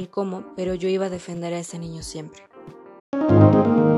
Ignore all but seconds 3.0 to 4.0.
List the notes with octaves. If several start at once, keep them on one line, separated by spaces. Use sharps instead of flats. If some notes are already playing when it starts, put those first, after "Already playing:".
C#4
D#4
G#2 D#3 C#4 F4
C4 D#4
G#3 C4
A#3
D#3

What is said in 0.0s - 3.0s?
el cómo, pero yo iba a defender a ese niño siempre.